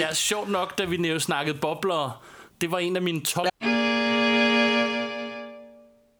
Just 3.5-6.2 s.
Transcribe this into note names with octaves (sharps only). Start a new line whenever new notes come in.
A#3 G#4 D5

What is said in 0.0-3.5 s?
Det er sjovt nok, da vi nævnte snakkede bobler. Det var en af mine top Ja.